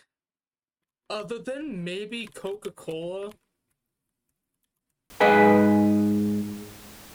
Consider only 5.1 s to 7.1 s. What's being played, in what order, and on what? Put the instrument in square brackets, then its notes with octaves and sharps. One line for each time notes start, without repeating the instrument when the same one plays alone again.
[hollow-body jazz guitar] G#2 G#4 B4 D#5 G#5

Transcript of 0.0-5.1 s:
Other than maybe Coca Cola.